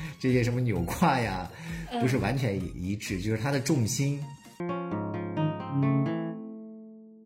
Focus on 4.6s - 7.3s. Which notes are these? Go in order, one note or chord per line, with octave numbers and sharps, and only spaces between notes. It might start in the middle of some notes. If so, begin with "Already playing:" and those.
Already playing: F3
C#4
G#2
F3
D#3 D#4
C4
C#3
A3
E3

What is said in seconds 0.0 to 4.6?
这些什么扭胯呀，不是完全一致，就是它的重心